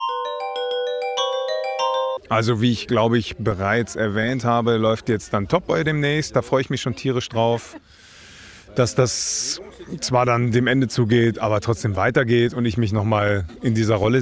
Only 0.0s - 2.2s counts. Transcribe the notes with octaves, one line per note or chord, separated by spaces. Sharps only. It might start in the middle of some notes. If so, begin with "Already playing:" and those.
Already playing: A#5 C6
B4
D5
G5
B4
B4
D5
G5
C5 B5 C#6
C5
D#5
G5
C5 A#5 C6
C5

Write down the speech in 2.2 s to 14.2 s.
Also wie ich glaube ich bereits erwähnt habe, läuft jetzt dann Top Boy demnächst. Da freue ich mich schon tierisch drauf, dass das zwar dann dem Ende zugeht, aber trotzdem weitergeht und ich mich nochmal in dieser Rolle